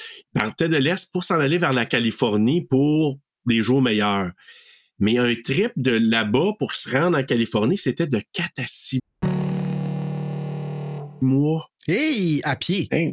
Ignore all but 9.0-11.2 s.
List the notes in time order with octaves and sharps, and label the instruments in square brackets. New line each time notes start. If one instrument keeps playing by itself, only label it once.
[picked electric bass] D3 F#3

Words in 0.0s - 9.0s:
Ils partaient de l'Est pour s'en aller vers la Californie pour des jours meilleurs. Mais un trip de là-bas pour se rendre en Californie, c'était de 4 à 6